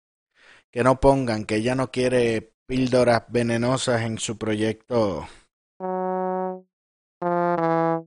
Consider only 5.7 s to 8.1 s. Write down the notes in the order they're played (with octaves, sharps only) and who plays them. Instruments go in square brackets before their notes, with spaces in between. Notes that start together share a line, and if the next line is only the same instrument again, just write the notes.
[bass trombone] F#3
F3
E3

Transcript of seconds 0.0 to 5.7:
que no pongan que ella no quiere píldoras venenosas en su proyecto